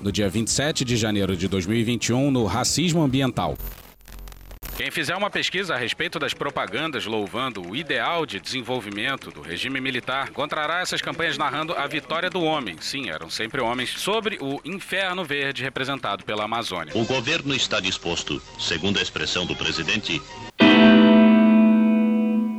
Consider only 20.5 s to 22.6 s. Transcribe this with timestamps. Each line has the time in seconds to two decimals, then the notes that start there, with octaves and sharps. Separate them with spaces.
20.60 A3 B3 D#4 E4 G4 B4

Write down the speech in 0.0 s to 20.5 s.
no dia 27 de janeiro de 2021, no Racismo Ambiental. Quem fizer uma pesquisa a respeito das propagandas louvando o ideal de desenvolvimento do regime militar, encontrará essas campanhas narrando a vitória do homem, sim, eram sempre homens, sobre o inferno verde representado pela Amazônia. O governo está disposto, segundo a expressão do presidente,